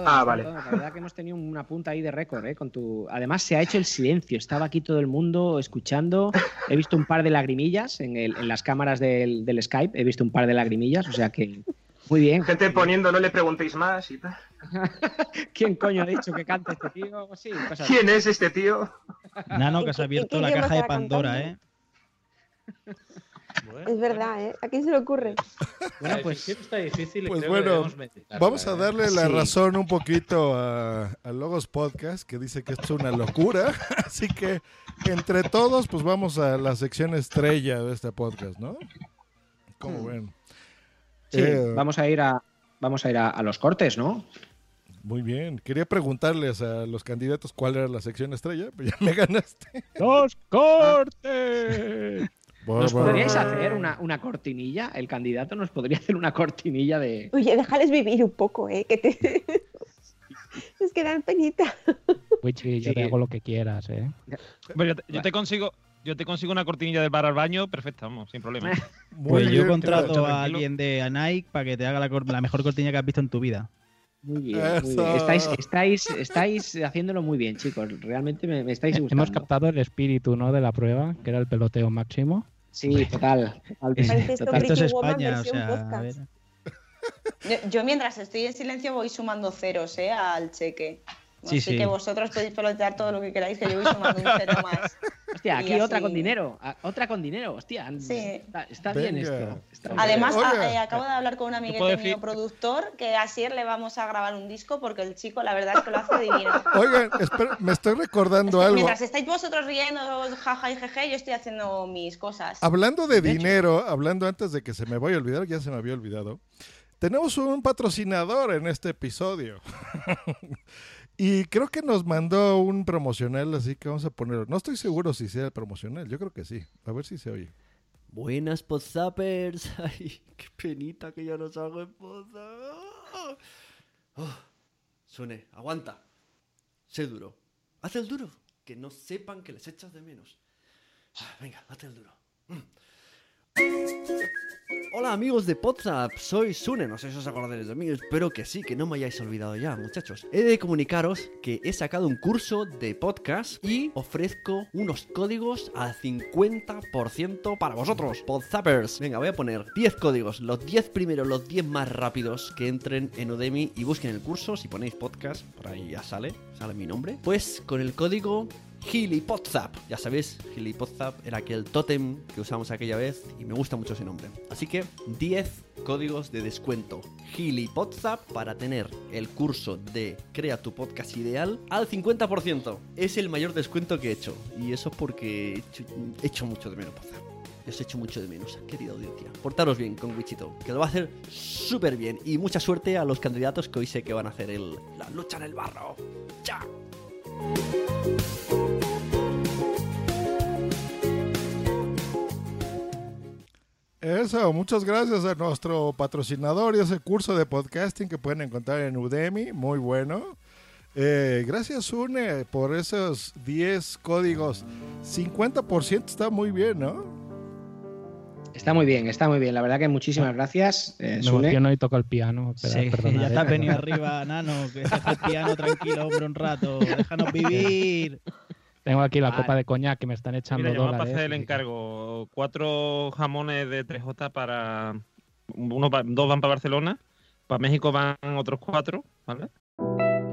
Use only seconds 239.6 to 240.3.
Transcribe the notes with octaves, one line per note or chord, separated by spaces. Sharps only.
B2 G3 B3 E4
E5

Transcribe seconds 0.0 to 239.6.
Ah, están vale. todos. La verdad que hemos tenido una punta ahí de récord, ¿eh? Con tu... Además, se ha hecho el silencio. Estaba aquí todo el mundo escuchando. He visto un par de lagrimillas en, el- en las cámaras del, del Skype. He visto un par de lagrimillas, o sea que. Muy bien. Gente poniendo, no le preguntéis más y tal. ¿Quién coño ha dicho que canta este tío? Sí, cosas- ¿Quién es este tío? Nano, que has abierto ¿En qué la caja de Pandora, cantando? ¿eh? Es verdad, ¿eh? ¿A quién se le ocurre? Bueno, pues. decisión está difícil y Pues bueno, vamos a darle la Sí. razón un poquito a, a Logos Podcast, que dice que esto es una locura. Así que entre todos, pues vamos a la sección estrella de este podcast, ¿no? Como ven. Sí, Eh, vamos a ir a. Vamos a ir a, a los cortes, ¿no? Muy bien. Quería preguntarles a los candidatos cuál era la sección estrella, pero ya me ganaste. ¡Los cortes! ¿Nos podríais hacer una, una cortinilla? El candidato nos podría hacer una cortinilla de. Oye, déjales vivir un poco, ¿eh? Que te... es que dan penita. Wichi, yo Sí. te hago lo que quieras, ¿eh? Bueno, yo, te, yo te consigo. Yo te consigo una cortinilla de bar al baño perfecta, vamos, sin problema. Pues yo contrato a alguien de Nike para que te haga la, mejor cortina que has visto en tu vida. Muy bien, muy bien. Estáis, estáis, estáis haciándolo muy bien, chicos. Realmente me, me estáis gustando. Hemos captado el espíritu, ¿no? De la prueba, que era el peloteo máximo. Sí, total. esto total. Esto es España, o versión sea, podcast. a ver. Yo, yo mientras estoy en silencio voy sumando ceros, ¿eh? Al cheque. Sí, Así sí. que vosotros podéis pelotear todo lo que queráis, que yo voy sumando un cero más. Hostia, Y aquí otra así- con dinero. Otra con dinero, hostia. Sí. Está, está bien esto. Está bien. Además, Oiga. a- eh, acabo de hablar con un amiguete mío productor que a Sier le vamos a grabar un disco porque el chico, la verdad es que lo hace divino. Oigan, espera, me estoy recordando algo. Mientras estáis vosotros riendo, jaja y jeje, yo estoy haciendo mis cosas. Hablando de dinero, hablando antes de que se me vaya a olvidar, ya se me había olvidado. Tenemos un patrocinador en este episodio. y creo que nos mandó un promocional, así que vamos a ponerlo. No estoy seguro si sea el promocional, yo creo que sí. A ver si se oye. Buenas podzappers. Ay, qué penita que ya no salgo en poza. Oh, Sune, aguanta. Sé duro. Haz el duro. Que no sepan que les echas de menos. Ah, Venga, haz el duro. Mm. Hola amigos de Podzap, soy Sune, no sé si os acordaréis de mí, espero que sí, que no me hayáis olvidado ya, muchachos. He de comunicaros que he sacado un curso de podcast y ofrezco unos códigos al 50% para vosotros, Podzappers. Venga, voy a poner 10 códigos, los 10 primeros, los 10 más rápidos que entren en Udemy y busquen el curso, si ponéis podcast, por ahí ya sale, sale mi nombre. Pues con el código Gilipodzap. Ya sabéis, Gilipodzap era aquel tótem que usamos aquella vez y me gusta mucho ese nombre. Así que 10 códigos de descuento. Gilipodzap para tener el curso de Crea tu podcast ideal al 50%. Es el mayor descuento que he hecho. Y eso es porque he hecho, he hecho mucho de menos os echo mucho de menos, querida audiencia. Portaros bien con Wichito, que lo va a hacer súper bien. Y mucha suerte a los candidatos que hoy sé que van a hacer el, la lucha en el barro. ¡Chao! Eso, muchas gracias a nuestro patrocinador y ese curso de podcasting que pueden encontrar en Udemy, muy bueno. Eh, gracias, Une, por esos 10 códigos. 50% está muy bien, ¿no? Está muy bien, está muy bien. La verdad que muchísimas gracias, eh, Me Sune. emociono y toco el piano. Sí, ya ¿eh? te has venido arriba, Nano, que deja el piano tranquilo, hombre, un rato. Déjanos vivir. Tengo aquí la Vale. copa de coñac que me están echando Mira, yo me voy a dólares. pasar el encargo. Cuatro jamones de 3J para. Uno, va- dos van para Barcelona. Para México van otros cuatro, ¿vale?